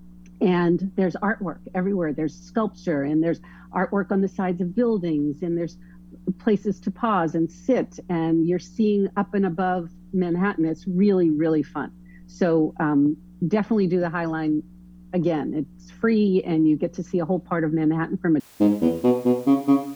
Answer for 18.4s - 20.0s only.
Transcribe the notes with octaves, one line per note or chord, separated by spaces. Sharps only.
G#2
E2
B2
B2
C#3
C#3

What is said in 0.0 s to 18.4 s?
And there's artwork everywhere. There's sculpture and there's artwork on the sides of buildings and there's places to pause and sit and you're seeing up and above manhattan. It's really really fun. So um, definitely do the high line again it's free and you get to see a whole part of manhattan from a